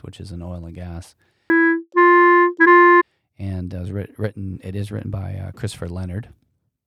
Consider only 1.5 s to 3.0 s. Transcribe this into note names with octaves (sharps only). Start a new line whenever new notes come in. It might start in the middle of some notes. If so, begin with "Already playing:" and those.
Already playing: E4
F4
E4
F4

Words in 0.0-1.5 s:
which is in oil and gas.